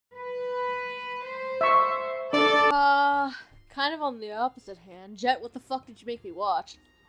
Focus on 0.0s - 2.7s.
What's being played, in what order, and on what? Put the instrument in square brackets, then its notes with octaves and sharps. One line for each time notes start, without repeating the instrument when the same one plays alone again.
[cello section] B4
C5
[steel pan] E5 C#6
[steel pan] D4 D6 [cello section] A4 [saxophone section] D5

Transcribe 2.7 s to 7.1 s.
Uh, kind of on the opposite hand. Jet, what the fuck did you make me watch?